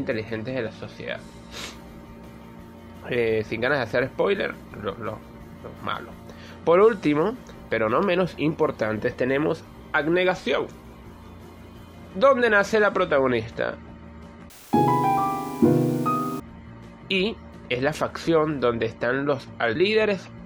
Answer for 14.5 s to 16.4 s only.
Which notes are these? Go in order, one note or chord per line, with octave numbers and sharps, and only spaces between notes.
C3 D#3 B3 F4 G#4 G#5
B5
G5
D6
C3 D#3 B3 F4
D#6